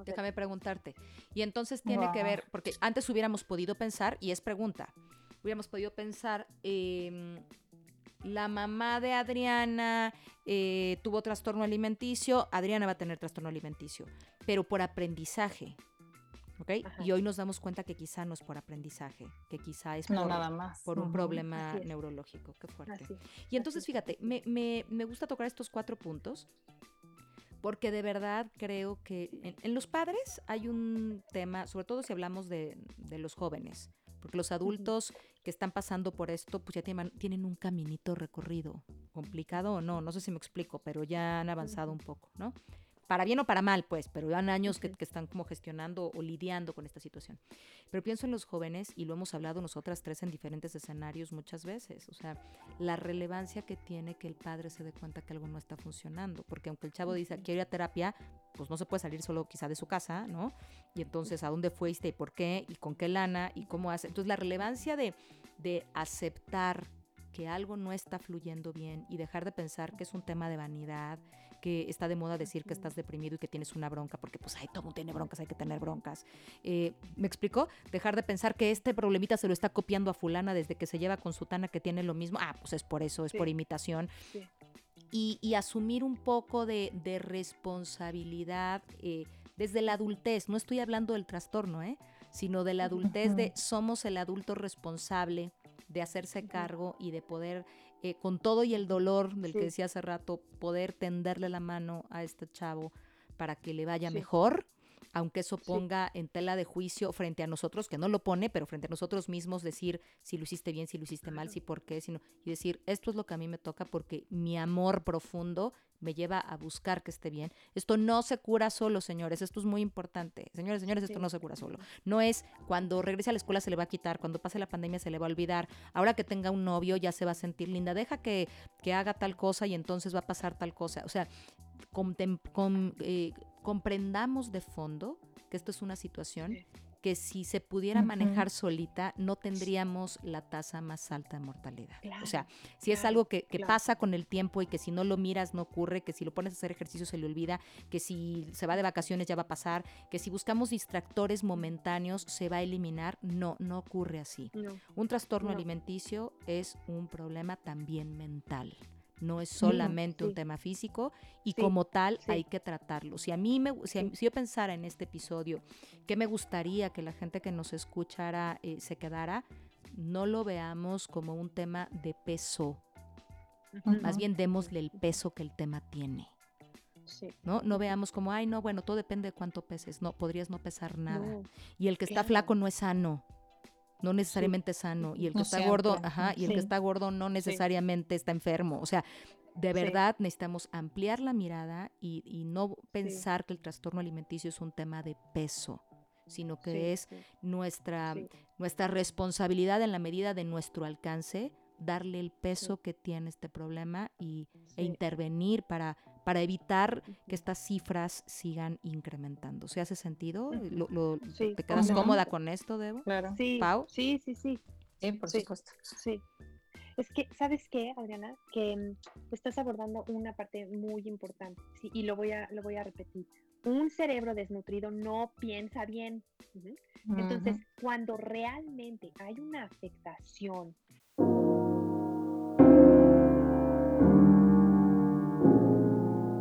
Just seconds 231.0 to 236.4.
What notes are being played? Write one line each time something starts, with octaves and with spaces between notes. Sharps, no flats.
G#2 F3 A#3 D#4
D2 D3 F3 C4 D#4
D#2 D3 G3
C2 A#2 F3 G#3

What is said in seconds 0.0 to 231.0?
de- Déjame preguntarte. Y entonces tiene que ver, porque antes hubiéramos podido pensar, y es pregunta, hubiéramos podido pensar, eh, la mamá de Adriana eh, tuvo trastorno alimenticio, Adriana va a tener trastorno alimenticio, pero por aprendizaje. ¿Ok? Ajá. Y hoy nos damos cuenta que quizá no es por aprendizaje, que quizá es No, por, nada más. por un problema neurológico. Qué fuerte. Y entonces, fíjate, me, me- me gusta tocar estos cuatro puntos porque de verdad creo que en, en los padres hay un tema, sobre todo si hablamos de, de los jóvenes, porque los adultos que están pasando por esto, pues ya tienen, tienen un caminito recorrido, complicado o no, no sé si me explico, pero ya han avanzado un poco, ¿no? Para bien o para mal, pues, pero van años que, que, están como gestionando o lidiando con esta situación. Pero pienso en los jóvenes, y lo hemos hablado nosotras tres en diferentes escenarios muchas veces, o sea, la relevancia que tiene que el padre se dé cuenta que algo no está funcionando, porque aunque el chavo dice, quiero ir a terapia, pues no se puede salir solo quizá de su casa, ¿no? Y entonces, ¿a dónde fuiste y por qué y con qué lana y cómo hace? Entonces, la relevancia de, de aceptar que algo no está fluyendo bien y dejar de pensar que es un tema de vanidad, que está de moda decir que estás deprimido y que tienes una bronca, porque pues ay, todo mundo tiene broncas, hay que tener broncas. Eh, ¿Me explico? Dejar de pensar que este problemita se lo está copiando a fulana desde que se lleva con sutana que tiene lo mismo. Ah, pues es por eso, es por imitación. Y, asumir un poco de, responsabilidad eh, desde la adultez. No estoy hablando del trastorno, ¿eh? sino de la adultez de somos el adulto responsable de hacerse cargo y de poder, eh, con todo y el dolor del que decía hace rato, poder tenderle la mano a este chavo para que le vaya mejor, aunque eso ponga en tela de juicio frente a nosotros, que no lo pone, pero frente a nosotros mismos decir si lo hiciste bien, si lo hiciste mal, si por qué, sino, y decir esto es lo que a mí me toca porque mi amor profundo me lleva a buscar que esté bien. Esto no se cura solo, señores, esto es muy importante. Señores, señores, esto no se cura solo. No es cuando regrese a la escuela se le va a quitar, cuando pase la pandemia se le va a olvidar, ahora que tenga un novio ya se va a sentir linda, deja que, que haga tal cosa y entonces va a pasar tal cosa. O sea, eh, comprendamos de fondo que esto es una situación que si se pudiera manejar solita no tendríamos la tasa más alta de mortalidad. o sea, si es algo que, pasa con el tiempo y que si no lo miras no ocurre, que si lo pones a hacer ejercicio se le olvida, que si se va de vacaciones ya va a pasar, que si buscamos distractores momentáneos se va a eliminar, no, no ocurre así. Un trastorno alimenticio es un problema también mental no es solamente un tema físico y como tal hay que tratarlo. Si a mí me, si, yo pensara en este episodio que me gustaría que la gente que nos escuchara eh, se quedara, no lo veamos como un tema de peso. Más bien démosle el peso que el tema tiene. ¿no? No veamos como, ay, no, bueno, todo depende de cuánto peses. No, podrías no pesar nada. y el que está flaco no es sano no necesariamente sano y el que está gordo, ajá, y el que está gordo no necesariamente está enfermo, o sea, de verdad necesitamos ampliar la mirada y, no pensar que el trastorno alimenticio es un tema de peso, sino que es nuestra, nuestra responsabilidad en la medida de nuestro alcance darle el peso que tiene este problema y, e intervenir para, para evitar que estas cifras sigan incrementando. ¿Se hace sentido? ¿Lo, ¿Te quedas cómoda con esto, Debo? Claro. Sí, ¿Pau? sí, sí, sí. Sí, por supuesto. Sí. Es que, ¿sabes qué, Adriana? Que mm, estás abordando una parte muy importante, sí, y lo voy a, lo voy a repetir un cerebro desnutrido no piensa bien. Entonces, cuando realmente hay una afectación